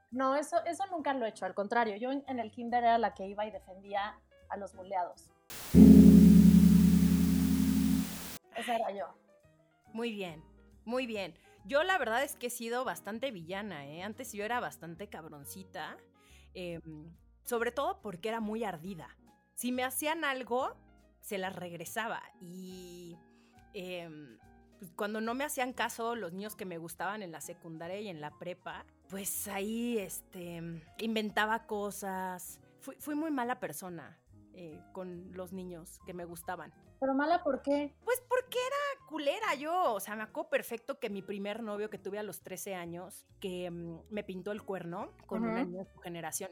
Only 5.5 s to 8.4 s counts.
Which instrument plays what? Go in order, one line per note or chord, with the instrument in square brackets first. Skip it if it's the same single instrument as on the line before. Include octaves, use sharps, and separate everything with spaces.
[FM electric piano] D#2 F3 F#3 G#3 A3 C4